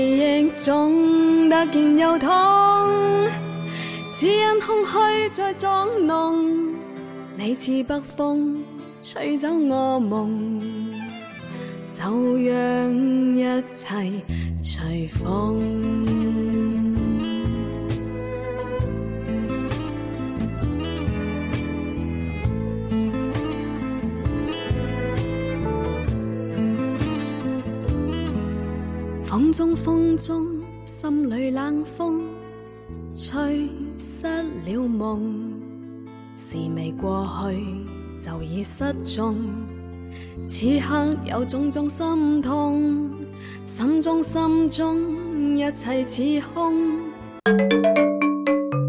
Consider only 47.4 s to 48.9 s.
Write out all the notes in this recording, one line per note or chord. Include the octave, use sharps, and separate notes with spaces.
G3 A4
C#5
D4 A#4
E5
D4 D5
D4
D4 C#5
C#3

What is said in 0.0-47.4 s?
忆中突然又痛，只因空虚在作弄。你似北风吹走我梦，就让一切随风。风中风中，心里冷风，吹失了梦。事未过去，就已失踪。此刻有种种心痛，心中心中一切似空。